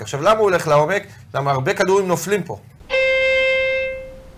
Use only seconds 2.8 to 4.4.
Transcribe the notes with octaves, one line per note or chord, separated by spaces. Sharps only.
C5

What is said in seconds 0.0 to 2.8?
עכשיו, למה הוא הולך לעומק? למה הרבה כדורים נופלים פה.